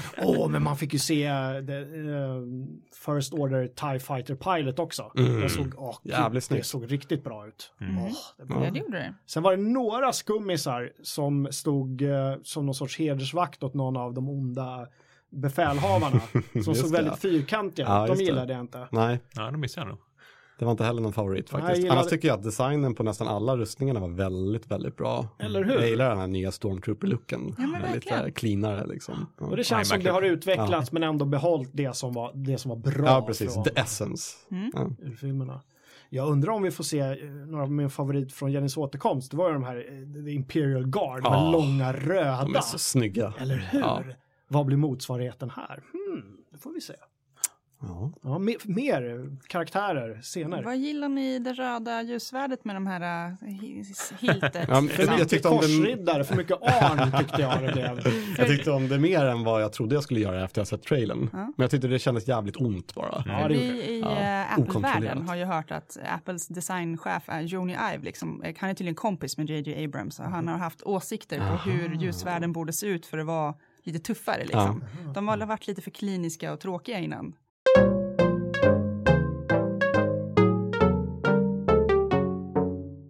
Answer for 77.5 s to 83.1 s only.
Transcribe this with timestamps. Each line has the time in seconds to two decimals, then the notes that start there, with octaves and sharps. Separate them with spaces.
77.66 C5
77.75 C2 A#2 G3 C#5
78.19 C2 A#2 F3 C5
78.54 C#5
78.62 G2 D#3 G#3 C5
79.06 D#2 C#3 E3 C5
79.50 A2 E3 G3 C5
79.81 C#5
79.94 G#2 D#3 G#3 C5
80.37 A2 F#3 G#4
80.73 A#4
80.81 E2 C#3 F#3 A4
81.24 F2 D3 G3 A#4
81.68 D2 C#3 F3 G#3 A4
81.89 G4
82.11 F#2 C#3 F#3 F#4
82.56 F#2 D3 F#3